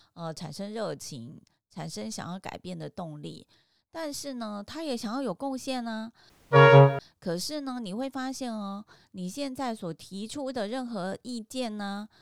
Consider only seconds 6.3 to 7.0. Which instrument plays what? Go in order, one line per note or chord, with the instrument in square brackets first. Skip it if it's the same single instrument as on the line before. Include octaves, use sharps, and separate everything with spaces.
[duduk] C#3 [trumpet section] A#4 C#5
[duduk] C#3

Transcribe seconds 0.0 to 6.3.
呃产生热情，产生想要改变的动力。但是呢，他也想要有贡献呢。